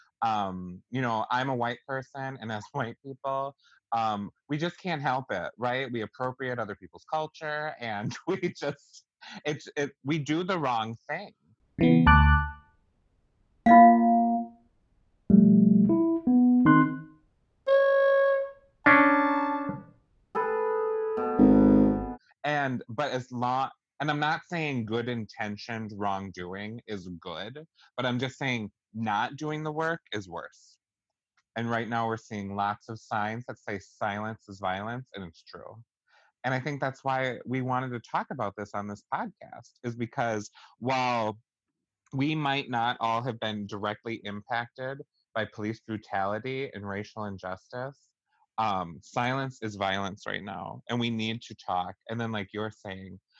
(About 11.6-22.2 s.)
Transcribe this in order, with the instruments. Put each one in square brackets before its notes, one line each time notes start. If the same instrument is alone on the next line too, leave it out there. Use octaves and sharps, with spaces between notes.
[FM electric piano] C#3 E3 B3
D2 A5 D6 F#6
[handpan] A#3 [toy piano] F4 D#5 F5
[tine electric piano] B2 F3 G3 A3
E4
B3
D#3 C4 D#4 C6 F#6
[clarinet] C#5
[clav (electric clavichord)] C#4 D4 [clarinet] A5
[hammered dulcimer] G#4 A4 B4
B2
[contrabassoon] G#1